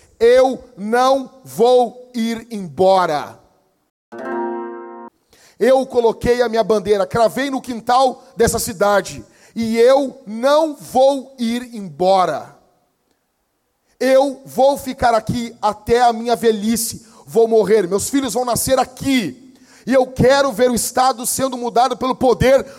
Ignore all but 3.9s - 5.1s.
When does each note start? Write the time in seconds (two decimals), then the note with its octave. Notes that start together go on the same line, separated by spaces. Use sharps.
4.12 A#2
4.18 C3
4.25 C4
4.32 A#3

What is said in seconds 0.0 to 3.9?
Eu não vou ir embora.